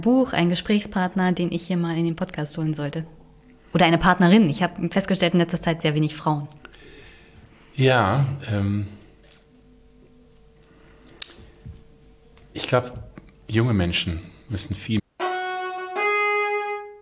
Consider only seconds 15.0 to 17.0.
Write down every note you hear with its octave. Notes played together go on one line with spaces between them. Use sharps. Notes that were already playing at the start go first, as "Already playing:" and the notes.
F#4
G#4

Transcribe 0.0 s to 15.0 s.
Buch, ein Gesprächspartner, den ich hier mal in den Podcast holen sollte? Oder eine Partnerin? Ich habe festgestellt in letzter Zeit sehr wenig Frauen. Ja, ähm, ich glaube, junge Menschen müssen viel